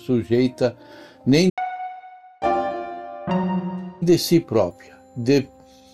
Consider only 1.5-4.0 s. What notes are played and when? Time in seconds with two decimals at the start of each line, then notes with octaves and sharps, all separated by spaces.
1.58 F#5
2.42 F4 D5 G5
3.27 F3 F#3 A#5